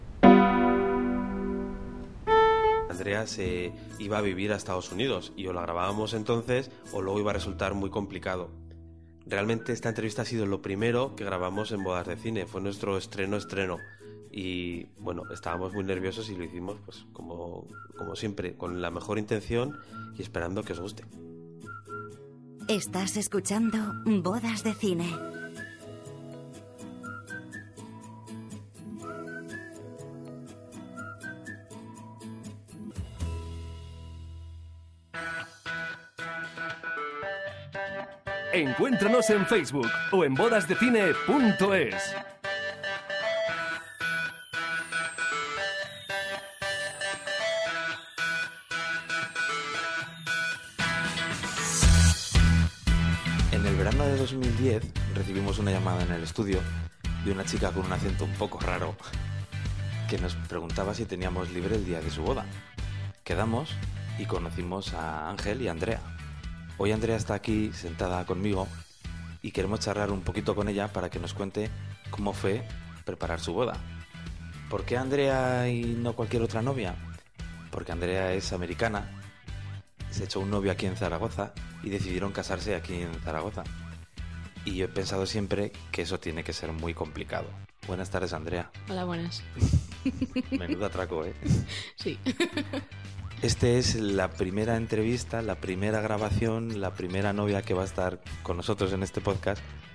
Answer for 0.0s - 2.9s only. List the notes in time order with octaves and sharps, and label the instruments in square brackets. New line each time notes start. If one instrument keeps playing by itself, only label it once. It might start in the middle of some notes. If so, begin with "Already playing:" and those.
[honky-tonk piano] G3 B3 F4
[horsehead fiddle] A4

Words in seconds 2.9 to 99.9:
Andrea se iba a vivir a Estados Unidos y o la grabábamos entonces o luego iba a resultar muy complicado. Realmente esta entrevista ha sido lo primero que grabamos en Bodas de Cine, fue nuestro estreno estreno y bueno, estábamos muy nerviosos y lo hicimos pues como, como siempre, con la mejor intención y esperando que os guste. Estás escuchando Bodas de Cine. Encuéntranos en Facebook o en bodasdecine.es. de 2010 recibimos una llamada en el estudio de una chica con un acento un poco raro que nos preguntaba si teníamos libre el día de su boda. Quedamos y conocimos a Ángel y a Andrea. Hoy Andrea está aquí sentada conmigo y queremos charlar un poquito con ella para que nos cuente cómo fue preparar su boda. ¿Por qué Andrea y no cualquier otra novia? Porque Andrea es americana, se echó un novio aquí en Zaragoza y decidieron casarse aquí en Zaragoza. Y yo he pensado siempre que eso tiene que ser muy complicado. Buenas tardes, Andrea. Hola, buenas. Menudo atraco, ¿eh? Sí. Este es la primera entrevista, la primera grabación, la primera novia que va a estar con nosotros en este podcast.